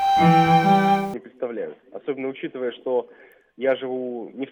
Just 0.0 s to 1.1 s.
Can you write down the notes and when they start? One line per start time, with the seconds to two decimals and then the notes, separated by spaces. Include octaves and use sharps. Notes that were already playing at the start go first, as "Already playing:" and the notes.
Already playing: G5
0.18 E3
0.61 G3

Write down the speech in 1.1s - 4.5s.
не представляют. Особенно учитывая, что я живу не в